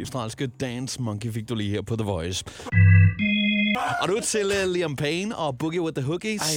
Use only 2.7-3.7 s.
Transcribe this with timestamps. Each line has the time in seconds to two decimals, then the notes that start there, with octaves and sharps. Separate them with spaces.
2.72 G2 E3
3.19 G#3